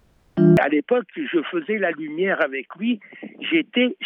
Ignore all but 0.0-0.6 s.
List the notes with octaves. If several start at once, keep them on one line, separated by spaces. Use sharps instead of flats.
E3 G3 D4 F4